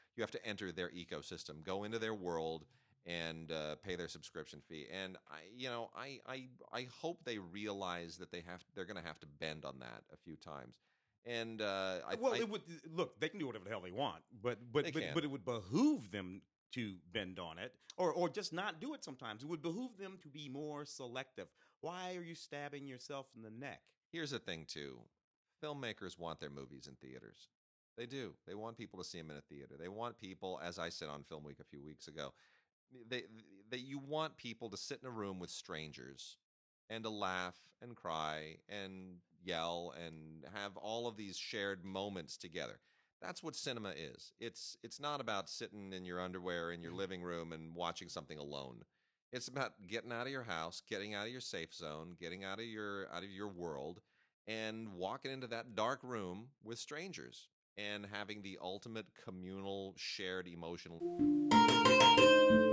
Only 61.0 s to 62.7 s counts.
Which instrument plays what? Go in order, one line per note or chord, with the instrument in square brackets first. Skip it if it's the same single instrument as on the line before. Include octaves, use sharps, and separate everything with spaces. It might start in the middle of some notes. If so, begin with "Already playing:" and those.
Already playing: [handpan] F4
D4
[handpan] A3 [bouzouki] A#4
[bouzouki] A#4
[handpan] A3 [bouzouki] C5
[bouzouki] A#4
[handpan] D#4 [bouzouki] C5
[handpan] A3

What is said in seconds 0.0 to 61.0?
you have to enter their ecosystem, go into their world, and uh, pay their subscription fee. And I, you know, I I I hope they realize that they have they're going to have to bend on that a few times. And uh, I, well, I, it would look. They can do whatever the hell they want, but but but, but, it would behoove them to bend on it, or or just not do it. Sometimes it would behoove them to be more selective. Why are you stabbing yourself in the neck? Here's the thing, too. Filmmakers want their movies in theaters. They do. They want people to see them in a theater. They want people, as I said on Film Week a few weeks ago, they, they you want people to sit in a room with strangers and to laugh and cry and yell and have all of these shared moments together. That's what cinema is. It's it's not about sitting in your underwear in your mm. living room and watching something alone. It's about getting out of your house, getting out of your safe zone, getting out of your out of your world and walking into that dark room with strangers and having the ultimate communal shared emotional